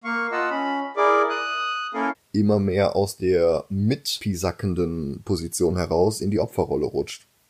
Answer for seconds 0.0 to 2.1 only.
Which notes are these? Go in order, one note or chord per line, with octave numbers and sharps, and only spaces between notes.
A#3 F5 C#6
F4 D#5 F#5 A5 E6
C#4 B5
E4 G#4 A#4 D5 D6
D#6 F#6
A#3 C#4 E4 A4 A#4 F5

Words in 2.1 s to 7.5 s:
immer mehr aus der mitpisackenden Position heraus in die Opferrolle rutscht.